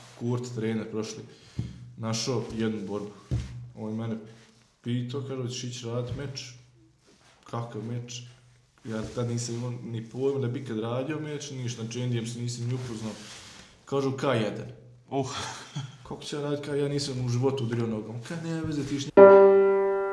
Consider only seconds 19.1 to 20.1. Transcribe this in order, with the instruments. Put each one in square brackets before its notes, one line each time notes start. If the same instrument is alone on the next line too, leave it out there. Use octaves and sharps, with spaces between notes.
[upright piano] G3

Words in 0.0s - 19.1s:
Kurt, trener prošli, našao jednu borbu. On je mene pitao, kaže, ćeš ići raditi meč? Kakav meč? Ja tad nisam imao ni pojma da bi kad radio meč, ništa, znači Endijem se nisam ni upoznao. Kažu K1. Uh, Kako će raditi kao ja nisam u životu udrio nogom? Kad ne veze, ti